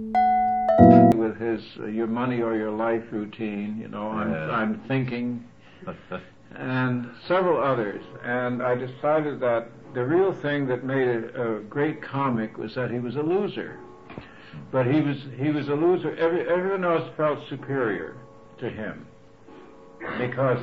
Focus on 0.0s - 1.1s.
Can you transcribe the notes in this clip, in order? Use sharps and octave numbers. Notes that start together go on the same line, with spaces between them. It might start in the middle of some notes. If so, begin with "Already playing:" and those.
Already playing: A3
F#5
E5
A#2 F#3 B3 E4 F5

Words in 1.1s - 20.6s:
with his uh, "Your Money or Your Life" routine. You know, I'm Yeah. I'm thinking, and several others. And I decided that the real thing that made it a great comic was that he was a loser. But he was he was a loser. Every, everyone else felt superior to him because